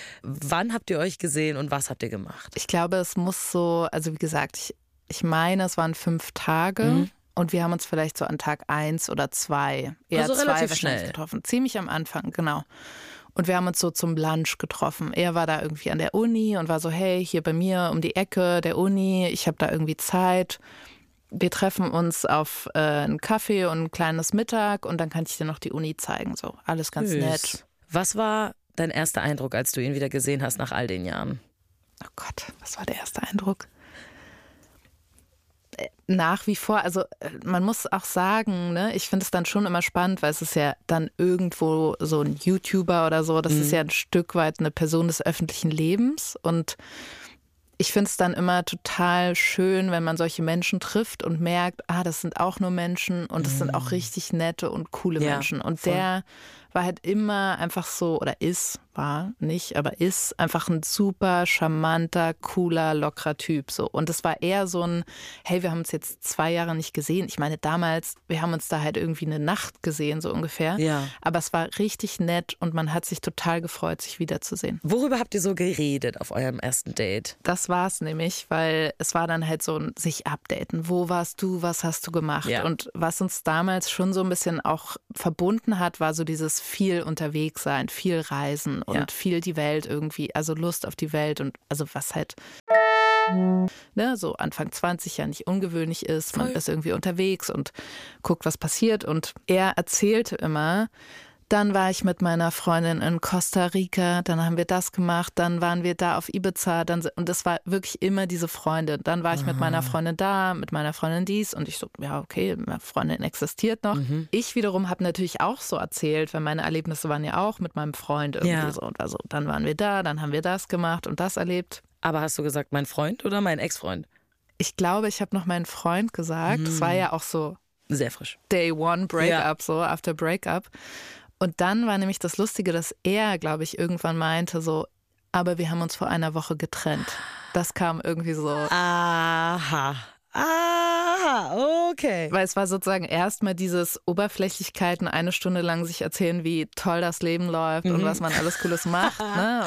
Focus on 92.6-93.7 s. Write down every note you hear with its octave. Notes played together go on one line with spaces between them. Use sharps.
A4 E5 A#6
F#3